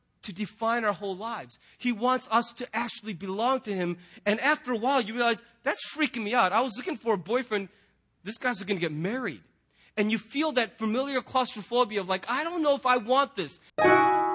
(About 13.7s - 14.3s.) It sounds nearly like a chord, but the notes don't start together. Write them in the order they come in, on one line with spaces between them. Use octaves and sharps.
D#5 G#5 F#4 E4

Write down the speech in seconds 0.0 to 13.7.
to define our whole lives. He wants us to actually belong to Him. And after a while, you realize that's freaking me out. I was looking for a boyfriend. This guy's going to get married. And you feel that familiar claustrophobia of like, I don't know if I want this.